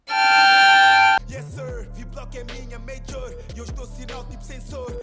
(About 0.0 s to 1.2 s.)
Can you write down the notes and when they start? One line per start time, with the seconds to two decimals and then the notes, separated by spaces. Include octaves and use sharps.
0.14 G5 A5 F6